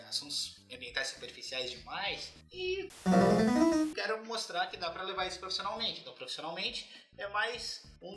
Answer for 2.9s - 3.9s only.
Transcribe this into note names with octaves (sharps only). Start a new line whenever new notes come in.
F#3
C2 A#2 F3
G3
G#3
A3
B3
D#4
E4
D#4